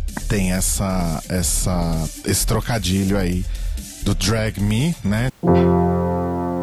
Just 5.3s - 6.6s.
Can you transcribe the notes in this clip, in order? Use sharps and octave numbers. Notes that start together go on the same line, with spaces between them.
F2 C3 F3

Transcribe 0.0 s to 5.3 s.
Tem essa, essa, esse trocadilho aí do drag me, né?